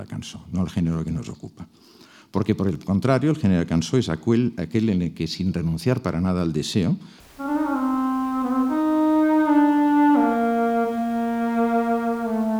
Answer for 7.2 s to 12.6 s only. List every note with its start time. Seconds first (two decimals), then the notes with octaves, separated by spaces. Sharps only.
7.39 C#4
7.48 D4
7.56 D#4
7.66 C#4
7.74 C4
8.44 B3
8.53 C4
8.70 D#4
9.48 D4
10.17 A#3
10.86 A#3
12.25 A3